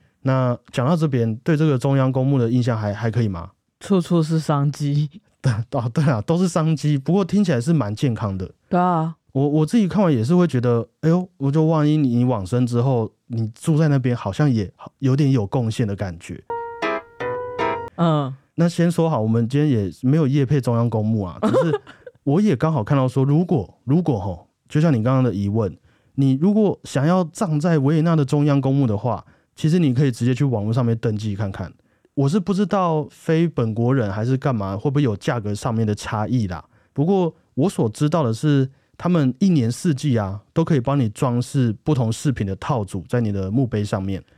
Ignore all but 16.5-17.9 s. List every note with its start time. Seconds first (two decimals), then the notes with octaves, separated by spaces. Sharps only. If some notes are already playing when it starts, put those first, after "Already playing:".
Already playing: A#4 A#5
16.82 G3 C4 E4 G#4
17.20 B2 B4 B5
17.59 G3 C4 E4 G#4 A#4 A#5